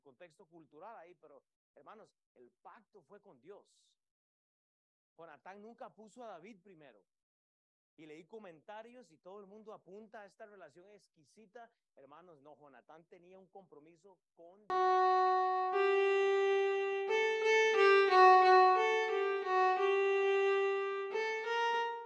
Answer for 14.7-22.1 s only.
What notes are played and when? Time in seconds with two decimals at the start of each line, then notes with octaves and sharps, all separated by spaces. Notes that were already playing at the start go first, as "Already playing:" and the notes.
Already playing: F#4
15.74 G4
17.08 A4
17.43 A4
17.75 G4
18.10 F#4
18.43 F#4
18.77 A4
19.10 G4
19.44 F#4
19.78 G4
21.12 A4
21.46 A#4